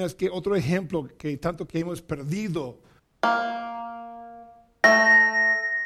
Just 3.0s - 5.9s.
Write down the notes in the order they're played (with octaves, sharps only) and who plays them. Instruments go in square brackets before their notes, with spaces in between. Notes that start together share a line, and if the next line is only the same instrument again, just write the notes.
[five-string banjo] A#3
[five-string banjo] A3 [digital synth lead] A#6